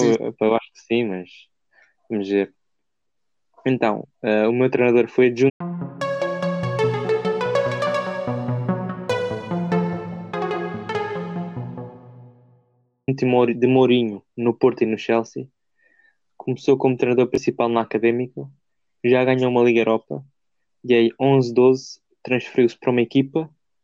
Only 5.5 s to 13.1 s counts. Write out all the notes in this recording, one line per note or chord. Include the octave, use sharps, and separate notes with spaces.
F3
C#3
C#3 C#5
F3 C#5
F3 C#5
B2 C#5
A4
B2
G#4
F#3 A4
F#3 A4
B4
B2
C#5
B2
C#5
F#3 D5
C#5
F#3
B2
B2
F#3
F#3
A2 B4
A2
F3
F3 A4
A2
A2
F3 G#4
F#4
F3 G#4
A2
A4
A2 G#4
F3
F3
B2
B2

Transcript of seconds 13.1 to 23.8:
Mour- de Mourinho no Porto e no Chelsea. Começou como treinador principal na Académica, já ganhou uma Liga Europa e aí 11-12 transferiu-se para uma equipa